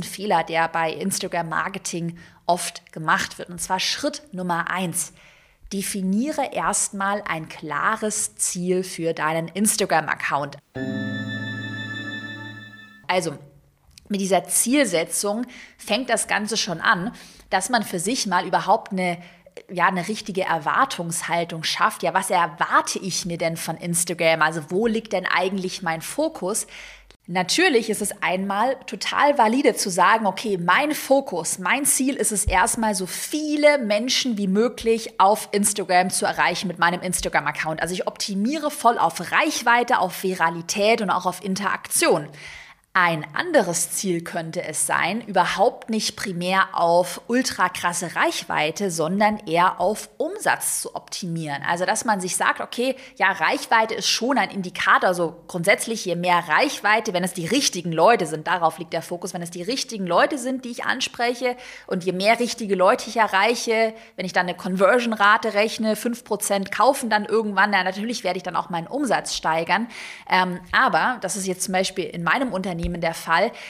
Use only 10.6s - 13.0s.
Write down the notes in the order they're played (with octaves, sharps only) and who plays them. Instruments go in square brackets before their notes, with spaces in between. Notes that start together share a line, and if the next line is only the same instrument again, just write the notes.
[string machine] A2 D4 A#6 [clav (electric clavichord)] C3 [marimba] G#3 C#4 [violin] E6 A6